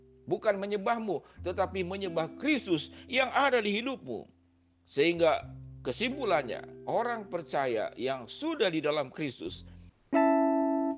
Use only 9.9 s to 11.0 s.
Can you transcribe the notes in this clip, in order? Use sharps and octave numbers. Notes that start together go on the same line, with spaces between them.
C#4 E4 E5 A5